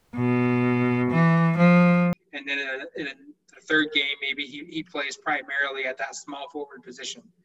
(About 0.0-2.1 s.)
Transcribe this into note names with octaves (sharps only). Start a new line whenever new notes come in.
B2
E3
F3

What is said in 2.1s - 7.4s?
and then in, a, in the third game, maybe he, he plays primarily at that small forward position.